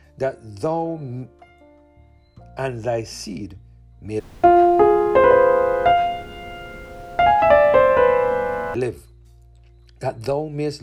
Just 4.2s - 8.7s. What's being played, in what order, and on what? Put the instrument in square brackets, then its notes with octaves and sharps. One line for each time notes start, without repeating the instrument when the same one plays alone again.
[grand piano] F4
G#4
C5
B4
C5
F5
F5
G#5
E5
D5
C5
B4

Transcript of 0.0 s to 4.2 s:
that thou and thy seed may